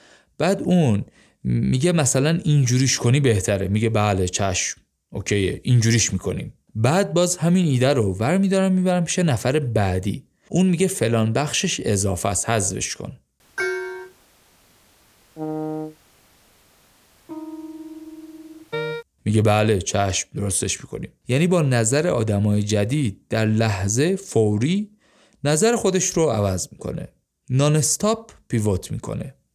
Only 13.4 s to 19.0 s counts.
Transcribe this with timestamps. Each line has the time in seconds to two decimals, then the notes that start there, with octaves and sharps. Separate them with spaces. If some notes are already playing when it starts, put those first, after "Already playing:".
13.58 F4 F#4 A#4 G6 C#7
15.37 D#3
17.29 D#4 E4
18.73 D#3 A#4 D5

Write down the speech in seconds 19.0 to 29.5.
میگه بله چشم درستش می‌کنیم. یعنی با نظر آدمای جدید در لحظه فوری نظر خودش رو عوض می‌کنه. نان استاپ پیوت می‌کنه.